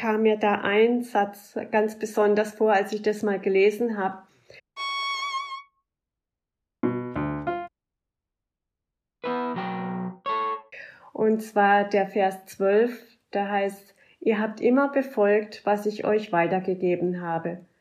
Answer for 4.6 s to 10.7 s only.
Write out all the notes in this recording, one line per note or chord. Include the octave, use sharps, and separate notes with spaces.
C#6
B2
D2
F4
B3 E4 B4
B1 F#3 G5
A4 C#5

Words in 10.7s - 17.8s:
Und zwar der Vers 12, da heißt, ihr habt immer befolgt, was ich euch weitergegeben habe.